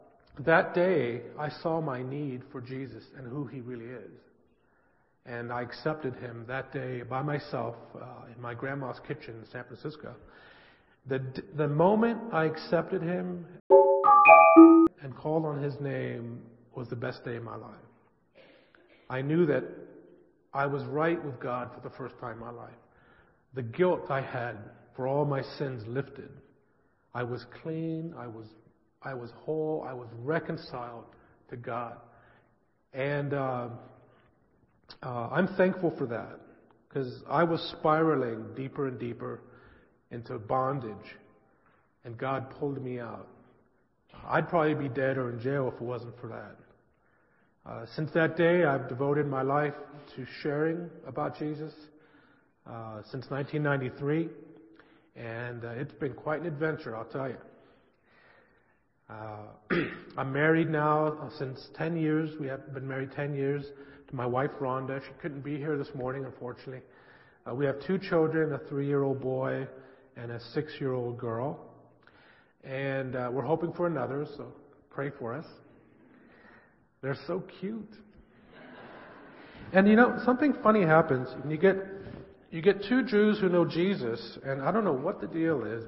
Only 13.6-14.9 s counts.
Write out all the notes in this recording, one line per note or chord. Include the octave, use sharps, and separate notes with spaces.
G4 C#5 A5
G#5 D6 D#6
E5 F#5 G#5 D6 D7 D#7
E4 D#6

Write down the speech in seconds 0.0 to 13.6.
that day, I saw my need for Jesus and who He really is. And I accepted Him that day by myself uh, in my grandma's kitchen in San Francisco. The, the moment I accepted Him